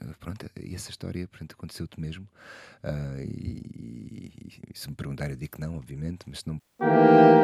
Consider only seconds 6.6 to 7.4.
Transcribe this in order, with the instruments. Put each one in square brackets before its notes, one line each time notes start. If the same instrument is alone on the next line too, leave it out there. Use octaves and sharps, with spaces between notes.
[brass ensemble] D#3 E3 A3 A#3 G4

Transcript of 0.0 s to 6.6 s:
pronto, e essa história portanto, aconteceu-te mesmo? Uh, e, e, se me perguntarem, eu digo que não, obviamente, mas se não me